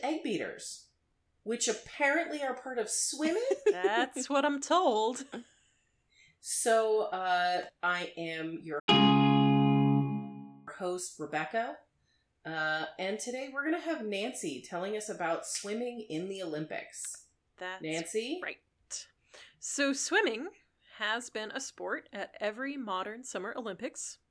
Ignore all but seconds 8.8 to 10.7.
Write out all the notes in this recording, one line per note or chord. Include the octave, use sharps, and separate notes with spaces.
C#3 G#3 F4 G#4